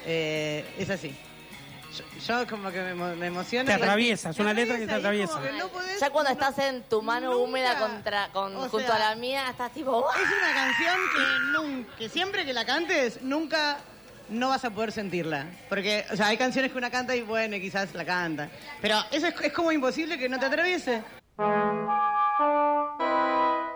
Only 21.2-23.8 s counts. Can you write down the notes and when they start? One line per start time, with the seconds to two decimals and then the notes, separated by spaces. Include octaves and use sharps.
21.39 E3 G#3 A3 G#4
21.87 G#5 D6
22.39 D4
23.00 C4 E4 B4 D#5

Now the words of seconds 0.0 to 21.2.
eh, es así. Yo, yo como que me, me emociona. Te atraviesa, es una letra que te atraviesa. que no podés- Ya cuando estás en tu mano nunca- húmeda contra, con, o junto sea, a la mía, estás tipo... ¡ah! Es una canción que, nunca, que siempre que la cantes, nunca no vas a poder sentirla. Porque, o sea, hay canciones que una canta y bueno, y quizás la canta. Pero eso es, es como imposible que no te atraviese.